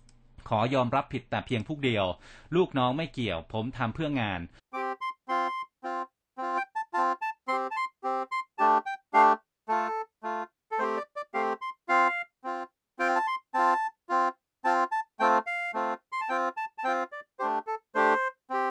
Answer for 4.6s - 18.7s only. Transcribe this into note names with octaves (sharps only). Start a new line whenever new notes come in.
C4 G4 D6
C6
C4 F4 C6
C4 F4
C4 F4
G5
A5
C4 F4 A5
A5
C4 G4 C6
A5
C6
C4 G4
C6
A3 D4 G4 A5
G5
A3 D4 G4 F5
A3 F4 A4
A3 F4
A4
A3 C4 G4 C5
D5
D5
A3 C4 G4 F5
C6
C4 F4 F5
C4 F4
C4 F4 G5
A5
C6
C4 F4 A5
C4 F4
C4 F4 A5
A5
A3 C4 F4 G5
F5
A3 C4 F4
C6
A5
C4 F4 G5
A5
A5
C4 F4 G5
D5
A3 D4 G4 C5
A4
A3 D4 G4 C5
C4 G4